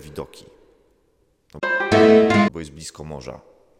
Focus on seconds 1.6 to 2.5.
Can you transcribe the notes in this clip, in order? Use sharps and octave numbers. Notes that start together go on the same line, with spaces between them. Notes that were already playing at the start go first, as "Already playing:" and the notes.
C5 B5
G4
A3 B3 E4 D#5
G#3 F4 F5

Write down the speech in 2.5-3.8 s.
bo jest blisko morza,